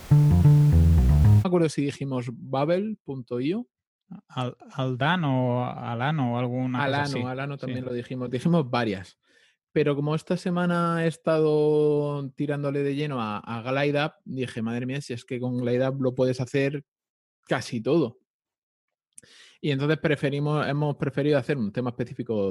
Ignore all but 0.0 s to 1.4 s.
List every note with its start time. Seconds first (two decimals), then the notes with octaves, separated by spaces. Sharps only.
0.11 D3
0.31 F2
0.45 D3
0.72 E2
0.97 B1
1.09 D2
1.24 G#2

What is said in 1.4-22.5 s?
acuerdo si dijimos Babel.io. Al, Aldan o Alano o alguna Alano, cosa así. Alano también lo dijimos. Dijimos varias. Pero como esta semana he estado tirándole de lleno a, a Glide dije, madre mía, si es que con Glide lo puedes hacer casi todo. Y entonces preferimos, hemos preferido hacer un tema específico